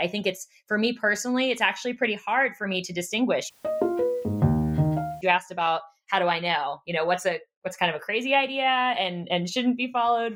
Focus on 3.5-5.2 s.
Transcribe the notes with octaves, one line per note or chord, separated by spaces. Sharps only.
D#5
F4
B4
G#2
D#2
D#3
F5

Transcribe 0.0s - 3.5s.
I think it's for me personally, it's actually pretty hard for me to distinguish.